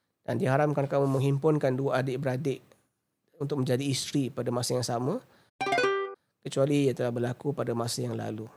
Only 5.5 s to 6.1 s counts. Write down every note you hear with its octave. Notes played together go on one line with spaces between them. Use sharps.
G5
G4
F5
B4
G4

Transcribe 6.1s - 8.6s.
kecuali ia telah berlaku pada masa yang lalu.